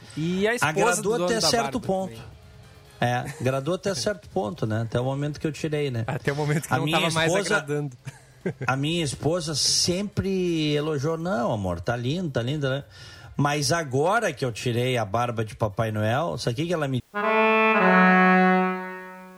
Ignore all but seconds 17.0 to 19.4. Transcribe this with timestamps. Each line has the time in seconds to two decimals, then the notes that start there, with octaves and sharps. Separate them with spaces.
17.15 G#3
17.23 A3
17.74 G#3
17.80 F#3